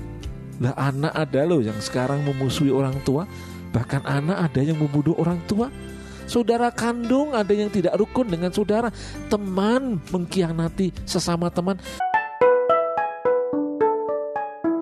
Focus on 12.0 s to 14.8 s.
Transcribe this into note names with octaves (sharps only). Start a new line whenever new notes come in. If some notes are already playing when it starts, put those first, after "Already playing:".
Already playing: F#5
A5
B4
E5
G#5
B4
D4
A4
D5
G#5
E4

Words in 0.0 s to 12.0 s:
Lah anak ada loh yang sekarang memusuhi orang tua bahkan anak ada yang membunuh orang tua Saudara kandung ada yang tidak rukun dengan saudara, teman mengkhianati sesama teman